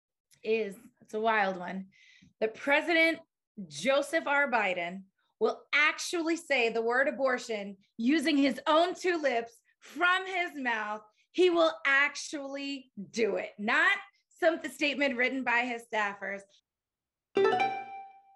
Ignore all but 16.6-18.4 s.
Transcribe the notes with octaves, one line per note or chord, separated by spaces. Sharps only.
G4
A4
F#5
G5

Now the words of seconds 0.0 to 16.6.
is it's a wild one. that President Joseph R. Biden will actually say the word abortion using his own two lips from his mouth. He will actually do it, not some statement written by his staffers.